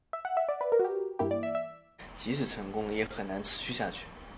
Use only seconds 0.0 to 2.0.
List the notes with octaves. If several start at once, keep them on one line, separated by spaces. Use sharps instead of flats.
E5
F#5
E5
D5
B4
A#4
F#4
G4
G2 E3 A#3 E4 G4
D5
E5
E5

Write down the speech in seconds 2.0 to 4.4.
即使成功也很难持续下去。